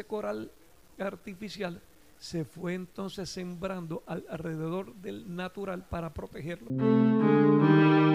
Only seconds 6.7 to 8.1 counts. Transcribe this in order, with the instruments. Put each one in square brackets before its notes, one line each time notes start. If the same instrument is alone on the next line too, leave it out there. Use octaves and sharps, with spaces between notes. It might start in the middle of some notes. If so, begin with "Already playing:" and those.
Already playing: [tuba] C3
[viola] A3
[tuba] D3 [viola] G#3
[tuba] D#3 [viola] G3